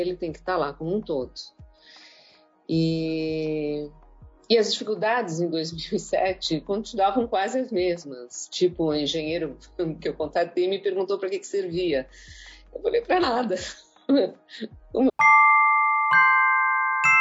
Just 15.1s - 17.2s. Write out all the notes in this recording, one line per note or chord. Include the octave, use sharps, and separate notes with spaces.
A5 D6 C7
C6 G6 C7
E6 C7 E7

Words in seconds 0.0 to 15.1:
ele tem que estar lá como um todo. E, e as dificuldades em 2007 continuavam quase as mesmas. Tipo, o engenheiro que eu contatei me perguntou para que, que servia. Eu falei, para nada. Como